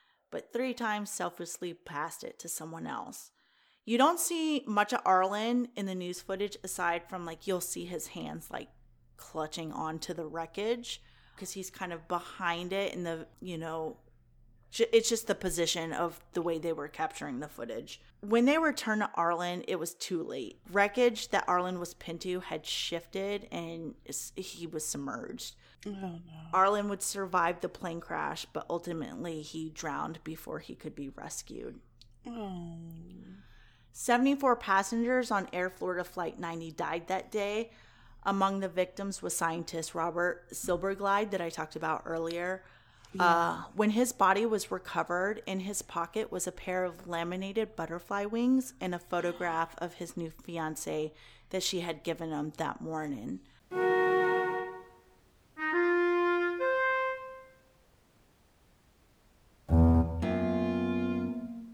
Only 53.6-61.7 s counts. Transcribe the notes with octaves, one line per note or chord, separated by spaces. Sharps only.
F#4 A#4
D#4
F4
C5
E2
F#2 A#3 B3 F4 G5